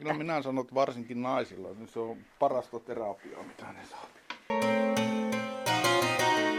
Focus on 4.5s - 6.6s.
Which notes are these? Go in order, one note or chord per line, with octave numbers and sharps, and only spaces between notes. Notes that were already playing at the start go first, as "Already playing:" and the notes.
Already playing: A3 A#4 C#5
C4
A3
C4
F3 D#4 F#4
C#4 F4
C4 D#4
D#4 F#4
A3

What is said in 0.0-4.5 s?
Kyllä minä sanon, että varsinkin naisilla, niin se on parasta terapiaa, mitä ne saa.